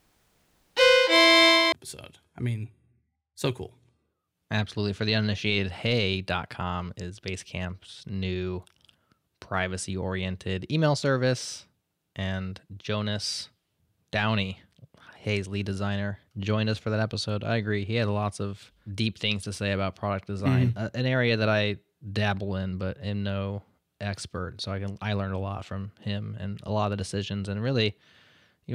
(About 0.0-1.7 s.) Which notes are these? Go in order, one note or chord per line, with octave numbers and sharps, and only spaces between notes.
B4 C5
E4 C6